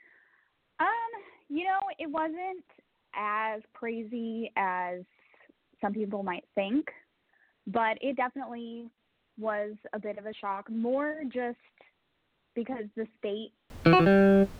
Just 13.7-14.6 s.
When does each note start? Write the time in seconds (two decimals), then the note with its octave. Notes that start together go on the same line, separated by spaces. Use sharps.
13.86 E3
13.93 F#4
13.99 E3
14.06 G3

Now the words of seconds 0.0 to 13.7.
Um, you know, it wasn't as crazy as some people might think, but it definitely was a bit of a shock. More just because the state